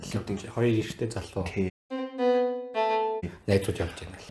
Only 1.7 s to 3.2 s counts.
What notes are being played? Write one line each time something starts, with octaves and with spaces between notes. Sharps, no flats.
C4
B3
A3